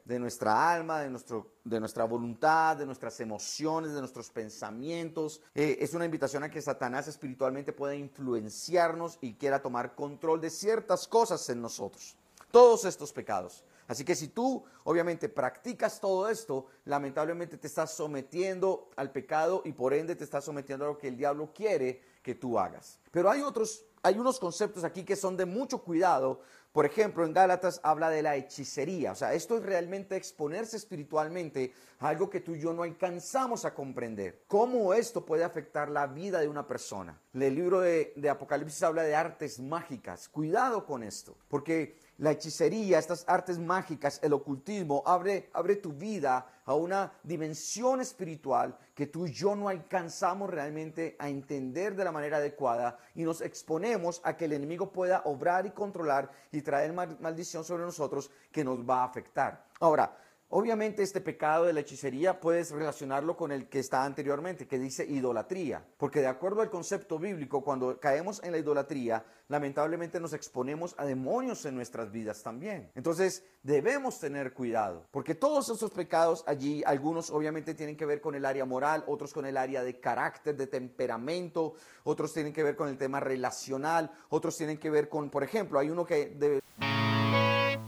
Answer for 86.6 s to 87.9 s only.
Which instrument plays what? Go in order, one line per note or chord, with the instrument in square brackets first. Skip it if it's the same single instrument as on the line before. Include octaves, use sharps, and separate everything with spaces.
[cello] A2 [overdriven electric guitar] C#3 [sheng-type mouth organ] A#5
[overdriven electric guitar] C#4 [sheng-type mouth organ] B4 C#5 C#6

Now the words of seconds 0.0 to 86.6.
de nuestra alma, de, nuestro, de nuestra voluntad, de nuestras emociones, de nuestros pensamientos. Eh, es una invitación a que Satanás espiritualmente pueda influenciarnos y quiera tomar control de ciertas cosas en nosotros. Todos estos pecados. Así que si tú obviamente practicas todo esto, lamentablemente te estás sometiendo al pecado y por ende te estás sometiendo a lo que el diablo quiere que tú hagas. Pero hay otros, hay unos conceptos aquí que son de mucho cuidado. Por ejemplo, en Gálatas habla de la hechicería. O sea, esto es realmente exponerse espiritualmente a algo que tú y yo no alcanzamos a comprender. ¿Cómo esto puede afectar la vida de una persona? El libro de, de Apocalipsis habla de artes mágicas. Cuidado con esto, porque la hechicería, estas artes mágicas, el ocultismo, abre, abre tu vida a una dimensión espiritual que tú y yo no alcanzamos realmente a entender de la manera adecuada y nos exponemos a que el enemigo pueda obrar y controlar y traer maldición sobre nosotros que nos va a afectar. Ahora, Obviamente este pecado de la hechicería puedes relacionarlo con el que está anteriormente, que dice idolatría, porque de acuerdo al concepto bíblico, cuando caemos en la idolatría, lamentablemente nos exponemos a demonios en nuestras vidas también. Entonces debemos tener cuidado, porque todos esos pecados allí, algunos obviamente tienen que ver con el área moral, otros con el área de carácter, de temperamento, otros tienen que ver con el tema relacional, otros tienen que ver con, por ejemplo, hay uno que de